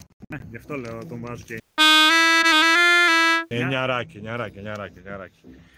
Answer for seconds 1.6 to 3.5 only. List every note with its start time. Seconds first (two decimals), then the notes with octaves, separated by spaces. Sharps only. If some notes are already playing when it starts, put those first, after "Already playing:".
1.79 D#4
2.10 E4
2.44 E4
2.52 D#4
2.62 E4
2.75 F4
3.08 E4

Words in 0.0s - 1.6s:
Ναι, γι' αυτό λέω τον βάζω και 9.